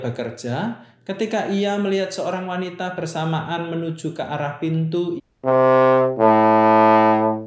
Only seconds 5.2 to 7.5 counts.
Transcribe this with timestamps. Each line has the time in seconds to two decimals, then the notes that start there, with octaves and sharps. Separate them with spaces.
5.44 C3
6.18 A2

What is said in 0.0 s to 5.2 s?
bekerja. Ketika ia melihat seorang wanita bersamaan menuju ke arah pintu,